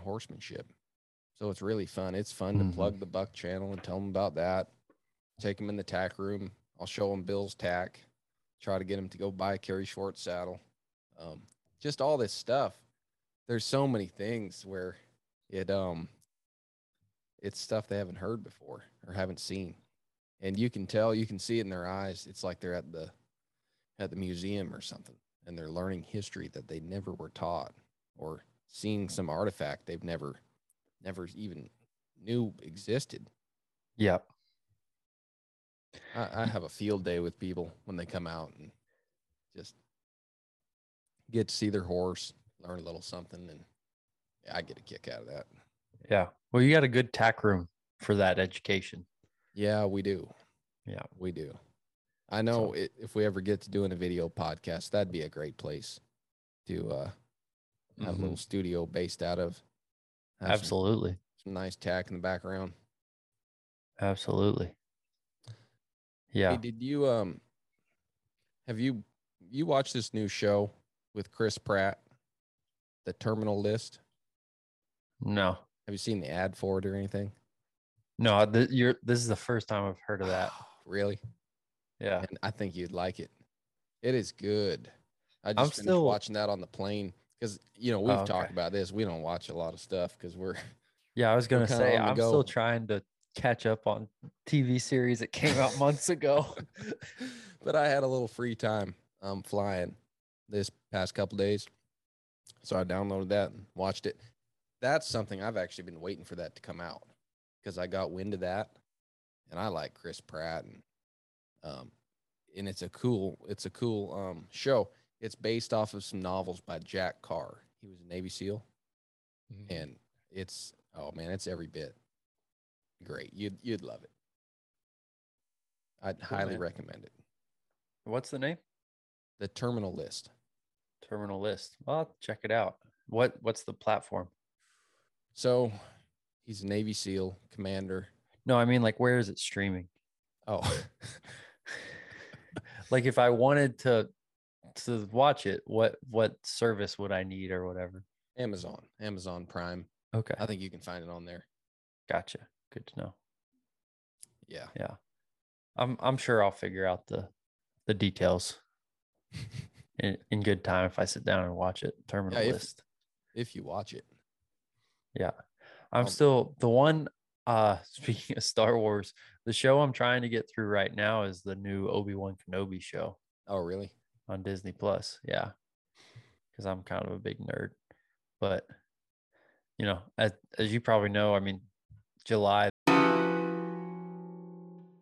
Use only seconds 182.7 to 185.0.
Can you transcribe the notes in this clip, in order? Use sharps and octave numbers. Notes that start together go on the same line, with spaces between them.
F3 C#4 E4 F#4 G4 B4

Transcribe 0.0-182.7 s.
of horsemanship. So it's really fun. It's fun Mhm. to plug the buck channel and tell them about that. Take them in the tack room. I'll show them Bill's tack. Try to get them to go buy a Cary Schwarz saddle. Um, just all this stuff. There's so many things where it um it's stuff they haven't heard before or haven't seen and you can tell you can see it in their eyes it's like they're at the at the museum or something and they're learning history that they never were taught or seeing some artifact they've never never even knew existed yeah I, I have a field day with people when they come out and just get to see their horse learn a little something and i get a kick out of that yeah well you got a good tack room for that education yeah we do yeah We do. I know So- it, if we ever get to doing a video podcast, that'd be a great place to uh, have Mhm. a little studio based out of. Have some- absolutely Some, nice tack in the background. absolutely yeah did you um have you you watched this new show with Chris Pratt, the Terminal List? no Have you seen the ad for it or anything? no th- you're this is the first time i've heard of that really? yeah And I think you'd like it. It is good. I just I'm finished still- watching that on the plane because you know we've Oh, talked okay. about this. We don't watch a lot of stuff because we're yeah i was gonna say i'm go. still trying to catch up on tv series that came out months ago but I had a little free time um flying this past couple days. So I downloaded that and watched it. That's something I've actually been waiting for that to come out because I got wind of that and I like Chris Pratt and um and it's a cool it's a cool um show. It's based off of some novels by Jack Carr. He was a Navy SEAL and it's oh man, it's every bit great. You'd you'd love it. I'd highly man. recommend it. What's the name? The Terminal List. Terminal List. Well, check it out. What What's the platform? So he's a Navy SEAL commander. No, I mean like where is it streaming? Oh, Like if I wanted to to watch it, what what service would I need or whatever? Amazon, Amazon Prime. Okay, I think you can find it on there. gotcha. Good to know. Yeah. Yeah, I'm I'm sure I'll figure out the the details in, in good time if I sit down and watch it. Terminal Yeah, if- List. If you watch it. Yeah. I'm Um, still the one uh speaking of Star Wars, the show I'm trying to get through right now is the new Obi-Wan Kenobi show Oh, really? on Disney Plus. Yeah. Cuz I'm kind of a big nerd. But you know, as as you probably know, I mean, July